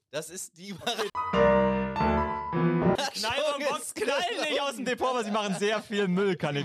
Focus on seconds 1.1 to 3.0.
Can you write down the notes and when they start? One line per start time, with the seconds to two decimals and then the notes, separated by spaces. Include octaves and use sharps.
1.15 B5 D#6
1.33 C2 A#4 D5 C6 F7
1.96 D2 A5
2.17 B5
2.53 E3 F3 B3
2.82 F1 G2 F#3 G3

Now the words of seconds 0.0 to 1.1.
Das ist die Überraschung.